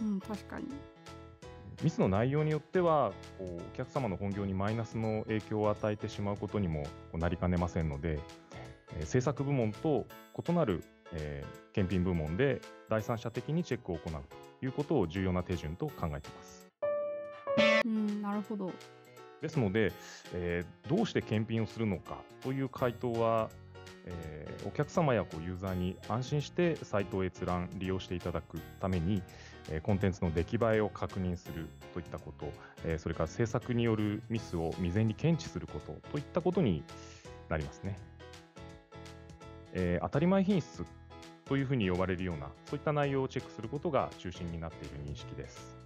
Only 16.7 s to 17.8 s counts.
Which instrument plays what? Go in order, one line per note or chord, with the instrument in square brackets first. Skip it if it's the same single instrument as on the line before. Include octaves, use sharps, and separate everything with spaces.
[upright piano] D5
C#5
[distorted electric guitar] A3 [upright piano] D5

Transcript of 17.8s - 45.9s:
うん、なるほど。ですので、えー、どうして検品をするのかという回答は、えー、お客様やこうユーザーに安心してサイトを閲覧、利用していただくために、えー、コンテンツの出来栄えを確認するといったこと、えー、それから制作によるミスを未然に検知することといったことになりますね。えー、当たり前品質というふうに呼ばれるような、そういった内容をチェックすることが中心になっている認識です。